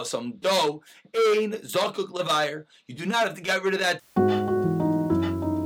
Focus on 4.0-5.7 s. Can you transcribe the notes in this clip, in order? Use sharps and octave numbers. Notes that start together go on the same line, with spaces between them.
G#2 F#4
F#4
E3
D#4
F#2 E4
D#4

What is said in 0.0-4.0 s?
some dough, Ein Zakuk Levire. You do not have to get rid of that